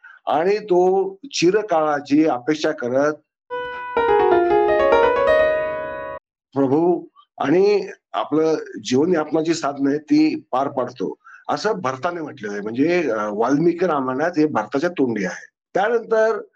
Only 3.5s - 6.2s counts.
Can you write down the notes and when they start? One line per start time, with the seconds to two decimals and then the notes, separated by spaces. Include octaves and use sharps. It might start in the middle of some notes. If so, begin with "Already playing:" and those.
Already playing: B4
3.97 A#4
4.08 G#4
4.19 F#4
4.31 F4
4.50 G#4
4.68 D#5
4.79 C#5
4.92 A#4
5.03 B4
5.16 C#5
5.27 D#5
5.39 D#5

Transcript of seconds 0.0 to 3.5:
आणि तो चिरकाळाची अपेक्षा करत